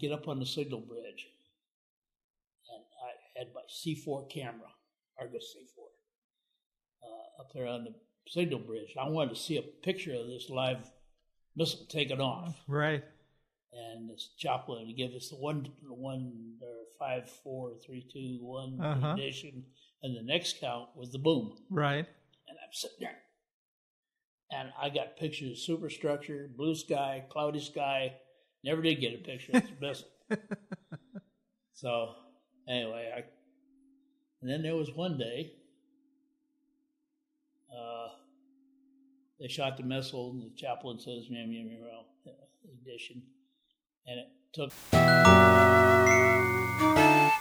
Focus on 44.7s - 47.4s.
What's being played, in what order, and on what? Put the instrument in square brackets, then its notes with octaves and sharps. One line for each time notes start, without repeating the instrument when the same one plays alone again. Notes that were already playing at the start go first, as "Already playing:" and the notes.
[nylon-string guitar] B2 E3 G4 [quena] E5
[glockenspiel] F#6
[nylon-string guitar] F#2 A#2 G4 [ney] F#4 [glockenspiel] A#5 D6
[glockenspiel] C7 C#7
[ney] D#4 [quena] D6
[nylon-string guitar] D3 F4 E5 [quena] A5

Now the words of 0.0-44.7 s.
get up on the signal bridge, and I had my C4 camera, Argus C4, uh, up there on the signal bridge. I wanted to see a picture of this live missile taking off, Right. And this chaplain would give us the one, one or five, four, three, two, one Uh-huh. ignition, and the next count was the boom Right. and I'm sitting there. And I got pictures of superstructure, blue sky, cloudy sky. Never did get a picture of the missile. So anyway, I and then there was one day uh, they shot the missile, and the chaplain says, "Meow, meow, meow, meow," ignition, and it took